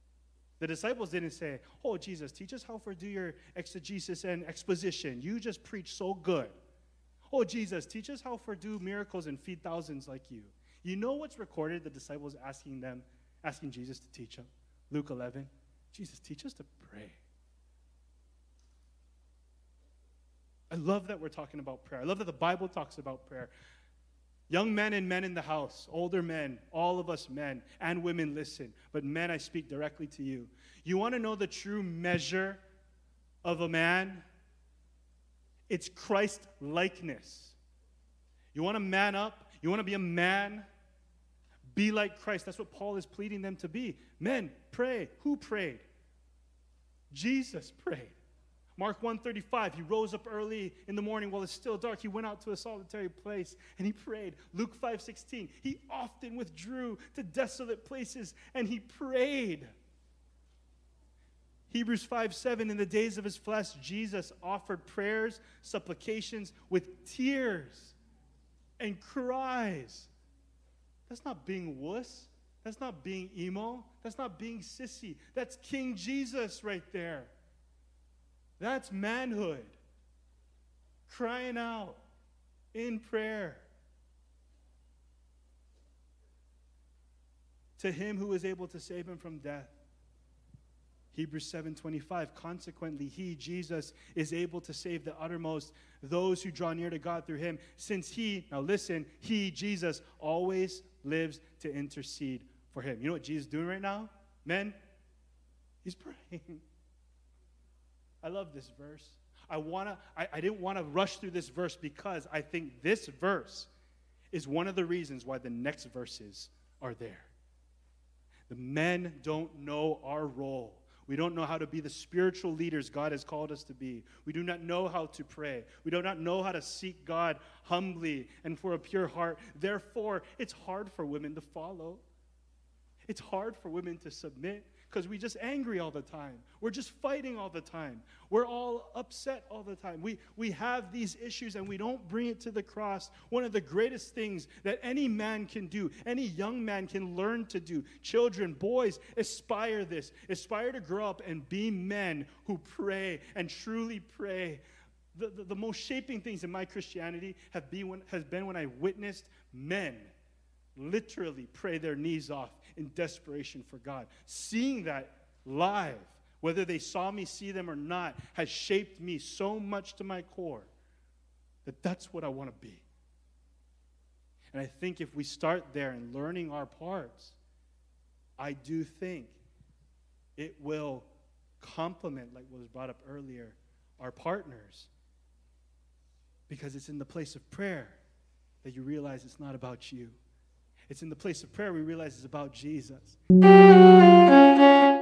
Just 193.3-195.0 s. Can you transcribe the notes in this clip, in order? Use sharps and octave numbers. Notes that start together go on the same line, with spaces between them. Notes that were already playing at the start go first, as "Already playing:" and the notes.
Already playing: F#3
G4
F#4
F4
C#4
C#4